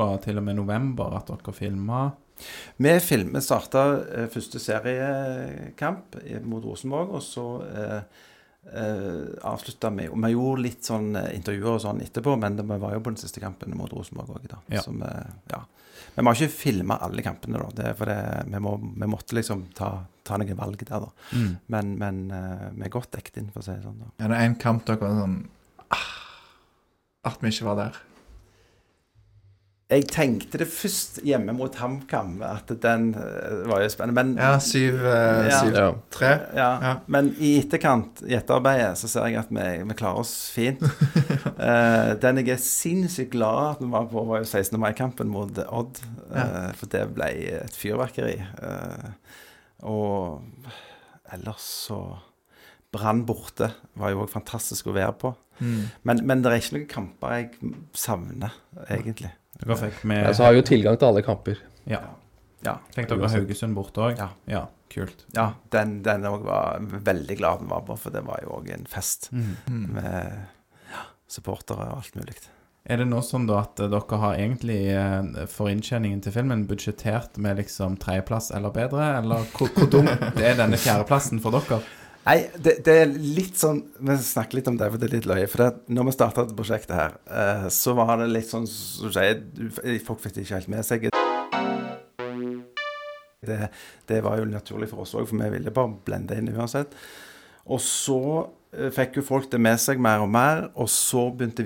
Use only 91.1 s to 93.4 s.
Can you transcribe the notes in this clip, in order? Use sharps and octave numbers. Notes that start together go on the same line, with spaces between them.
C4 D#4 F4 G#4 B4
C3 G3 A#3 F#5 E6
B2
D5